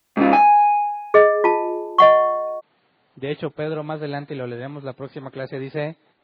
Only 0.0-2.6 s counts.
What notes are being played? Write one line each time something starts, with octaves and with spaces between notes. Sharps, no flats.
G#2 C#3 F4
G#5
G#4 D#5
F4 A5
D#5 F#5 C#6